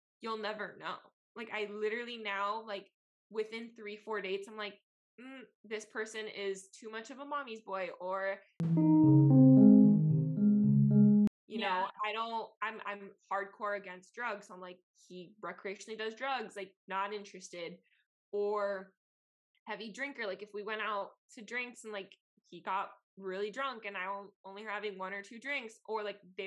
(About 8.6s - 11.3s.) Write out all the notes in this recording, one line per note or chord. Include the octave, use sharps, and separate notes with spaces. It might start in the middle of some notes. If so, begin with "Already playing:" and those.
Already playing: E3
D#4
C#3
C4
G#3
D#3
C3
G#3
C#3
G#3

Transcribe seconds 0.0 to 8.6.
you'll never know. Like I literally now like within three four dates, I'm like, mm, this person is too much of a mommy's boy or